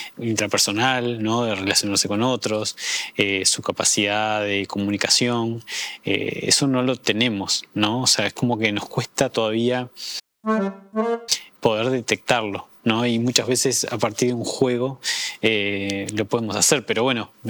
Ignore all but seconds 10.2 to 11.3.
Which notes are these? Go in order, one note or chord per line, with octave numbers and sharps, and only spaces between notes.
A3
G3
A3
A#3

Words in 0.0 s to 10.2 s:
intrapersonal, ¿no? de relacionarse con otros, eh, su capacidad de comunicación. Eh, eso no lo tenemos, ¿no? O sea, es como que nos cuesta todavía